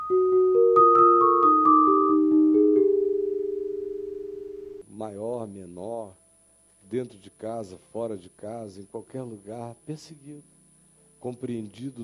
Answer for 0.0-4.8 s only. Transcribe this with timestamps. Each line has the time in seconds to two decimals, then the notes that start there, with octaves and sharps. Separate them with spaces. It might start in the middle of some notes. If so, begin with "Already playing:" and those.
Already playing: D#6
0.10 F#4
0.32 F#4
0.55 A#4
0.76 F4 D#6
0.95 E6
0.98 F4 D#6
1.21 A4 C#6
1.43 D#4 D#6
1.65 D#4 D6
1.87 G4
2.09 D#4
2.31 D#4
2.54 G#4
2.76 G4